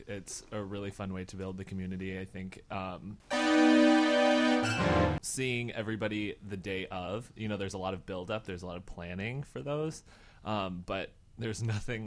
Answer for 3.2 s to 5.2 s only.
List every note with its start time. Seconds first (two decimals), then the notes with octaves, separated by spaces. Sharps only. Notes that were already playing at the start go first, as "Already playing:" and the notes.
3.31 B3 D#4 D5 G5
4.63 A2 G5 F6 F#6 E7
4.77 E2 G#2 D3 F3 G3 A#3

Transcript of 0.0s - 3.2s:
it's a really fun way to build the community. I think um,